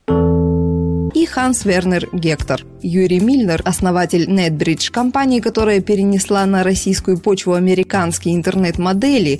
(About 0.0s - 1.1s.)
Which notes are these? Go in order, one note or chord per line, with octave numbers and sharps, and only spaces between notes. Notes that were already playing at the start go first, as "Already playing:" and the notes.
E2 E3 C4 A4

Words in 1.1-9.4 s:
и Ханс Вернер Гектор. Юрий Мильнер, основатель NetBridge, компании, которая перенесла на российскую почву американские интернет-модели,